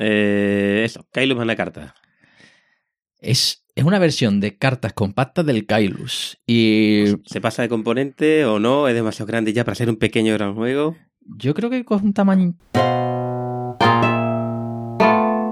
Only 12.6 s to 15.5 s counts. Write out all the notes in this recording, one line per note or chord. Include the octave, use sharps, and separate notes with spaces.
B2 C5 F5
A#2 A#3 F4 G#4 G5
E5
A3 B3 F4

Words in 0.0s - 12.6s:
Eh, eso, Kailus una carta. Es, es una versión de cartas compactas del Kailus. Y ¿Se pasa de componente o no? ¿Es demasiado grande ya para ser un pequeño gran juego? yo creo que con un tamaño...